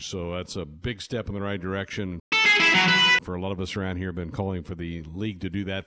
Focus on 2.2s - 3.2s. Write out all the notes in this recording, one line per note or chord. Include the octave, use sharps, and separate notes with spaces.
A4
G#4
E4 E5
F#3
B4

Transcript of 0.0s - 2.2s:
So that's a big step in the right direction.